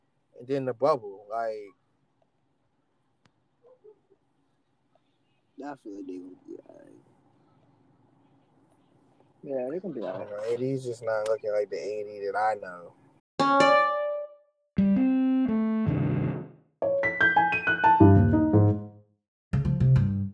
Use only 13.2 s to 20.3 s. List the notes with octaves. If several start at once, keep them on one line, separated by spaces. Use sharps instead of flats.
C#4
D5
G3
C4
A3
D2 G2 C3 D#3
C#5
B6
G6
G#5
D#7
F#6
A5
G2
D#1
D#4
G#2
C#3
F3
C3
G2